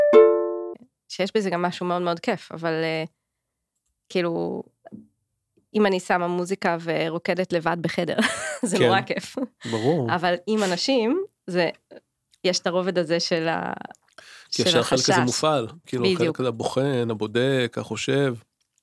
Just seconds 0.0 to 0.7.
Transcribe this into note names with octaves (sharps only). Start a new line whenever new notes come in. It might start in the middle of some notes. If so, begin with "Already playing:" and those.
Already playing: D5
F4 A4